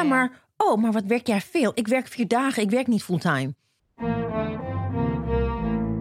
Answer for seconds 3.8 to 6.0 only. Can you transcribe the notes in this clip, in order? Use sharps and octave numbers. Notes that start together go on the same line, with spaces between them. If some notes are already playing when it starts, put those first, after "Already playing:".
A#1 A2 E3 A#3
E2 D3 A3
G1 F2 E3 C4
D2 C3 E3 A#3
C2 A#2 A#3
A1 A2 E3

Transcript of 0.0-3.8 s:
maar, oh, maar wat werk jij veel? Ik werk vier dagen, ik werk niet fulltime.